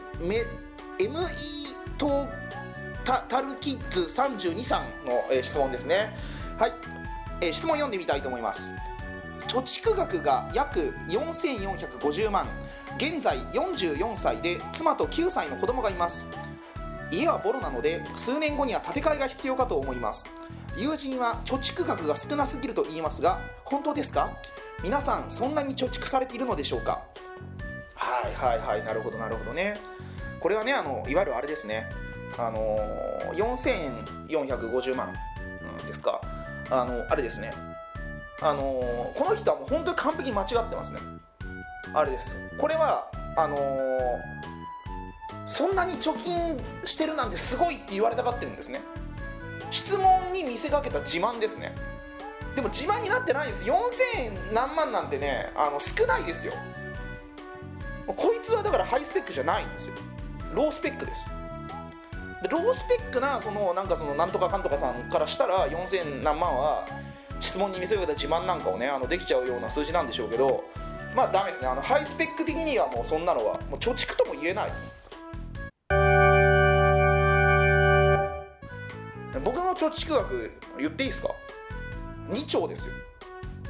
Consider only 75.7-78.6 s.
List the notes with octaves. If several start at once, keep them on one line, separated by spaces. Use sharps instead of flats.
D2 G4 D5 F#5 G5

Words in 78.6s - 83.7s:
僕の貯蓄額言っていいですか？2兆ですよ。